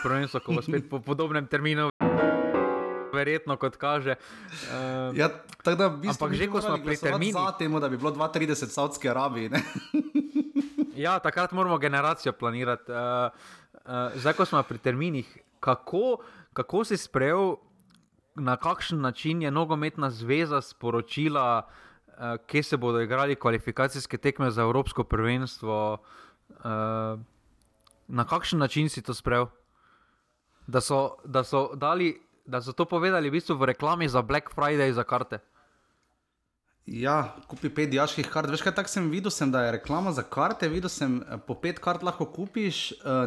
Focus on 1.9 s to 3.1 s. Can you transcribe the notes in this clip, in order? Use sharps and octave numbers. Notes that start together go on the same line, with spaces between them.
A1 F2 A#2 B3
B3 C#4 D#4 E4 A#4 B4
F#3 C#4 G4 G#4 B4 C5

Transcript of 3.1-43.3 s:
verjetno kot kaže. Uh, ja, da, ampak že ko smo pri terminu. Temu, da bi bilo 32 Saudske Arabije. ja, takrat moramo generacijo planirati. Uh, uh, zdaj, ko smo pri terminih, kako, kako si sprejel, na kakšen način je nogometna zveza sporočila, uh, kje se bodo igrali kvalifikacijske tekme za Evropsko prvenstvo? Uh, na kakšen način si to sprejel? Da so, da so, dali, da so to povedali v, bistvu v reklami za Black Friday za karte. Ja, kupi pet diaških kart. Veš kaj, tako sem videl, sem, da je reklama za karte, videl sem eh, po pet kart lahko kupiš, uh,